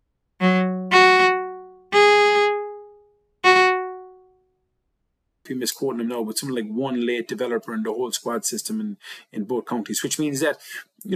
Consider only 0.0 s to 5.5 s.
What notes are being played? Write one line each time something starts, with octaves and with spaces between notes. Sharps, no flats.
F#3
F#4
G#4
F#4